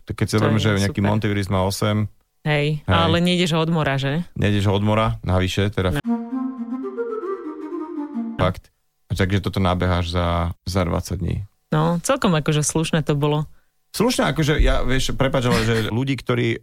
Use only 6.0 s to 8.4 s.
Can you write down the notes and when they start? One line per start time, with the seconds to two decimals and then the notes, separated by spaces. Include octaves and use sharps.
6.04 A#3
6.30 C4
6.57 A#3
6.70 C4
6.83 G4
6.96 A#4
7.09 A4
7.21 F4
7.26 G4
7.44 D#4
7.61 D#4
7.70 F4
7.79 D#4
7.96 D4
8.13 A#3